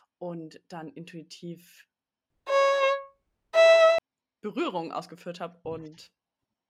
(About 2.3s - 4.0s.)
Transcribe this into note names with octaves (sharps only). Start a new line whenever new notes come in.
C#5
E5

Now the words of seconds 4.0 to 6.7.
Berührungen ausgeführt habe und